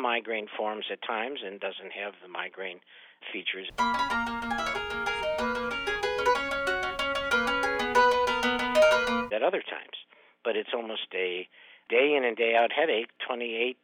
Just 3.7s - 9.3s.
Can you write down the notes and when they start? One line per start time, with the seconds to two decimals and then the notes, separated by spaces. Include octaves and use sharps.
3.78 A#3 B5
3.94 C#4 B5
4.10 A#3 A#5
4.27 A#3
4.42 A#3
4.50 G#5
4.58 E4 E5
4.66 C#5
4.75 G#4 A#4
4.90 A#3
5.06 G#4 A#4
5.23 D#4
5.38 A#3 B4
5.55 A#3
5.71 C#4 A#4
5.87 G#4
6.03 G#4 B4
6.18 C#4
6.26 B4
6.35 C#4 C#5
6.51 C#4
6.67 F#4
6.83 C#4
6.99 C#4
7.15 C#4
7.31 A#3 B4
7.47 C#4
7.63 G#4
7.79 B3
7.95 B3 B4
8.11 B3
8.27 B3 A#4
8.43 B3
8.59 B3
8.75 D#4
8.82 A#4
8.91 A#3 B4
9.07 A#3